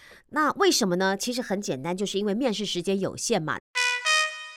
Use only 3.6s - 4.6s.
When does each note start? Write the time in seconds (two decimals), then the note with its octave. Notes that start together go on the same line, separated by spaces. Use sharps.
3.76 B4
4.05 D#5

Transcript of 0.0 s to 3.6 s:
那为什么呢？其实很简单，就是因为面试时间有限嘛。